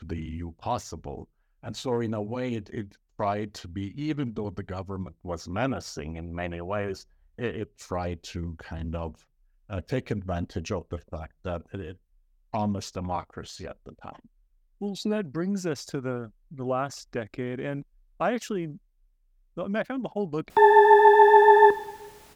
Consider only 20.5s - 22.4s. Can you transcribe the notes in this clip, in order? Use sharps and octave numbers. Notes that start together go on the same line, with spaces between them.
G#4 A5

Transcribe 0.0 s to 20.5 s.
the EU possible. And so, in a way, it, it, tried to be, even though the government was menacing in many ways, it, it tried to kind of uh, take advantage of the fact that it promised democracy at the time. Well, so that brings us to the the last decade, and I actually, I, mean, I found the whole book